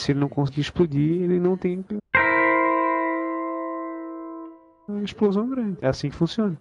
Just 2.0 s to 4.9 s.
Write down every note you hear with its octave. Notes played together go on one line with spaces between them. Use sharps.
E4 A#4 C5